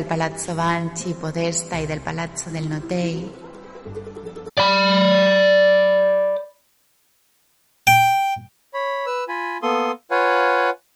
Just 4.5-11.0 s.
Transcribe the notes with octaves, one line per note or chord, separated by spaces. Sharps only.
D5 B5
G5
C#5 B5
B4 E6
F4 G#5 B5
A#3 B3 A4 C6 D#6
F4 B4 C#5 F5 F#5 G#5